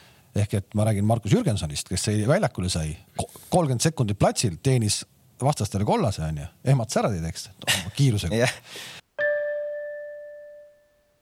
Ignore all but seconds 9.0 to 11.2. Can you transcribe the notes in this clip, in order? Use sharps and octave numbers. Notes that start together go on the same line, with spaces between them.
D5 A6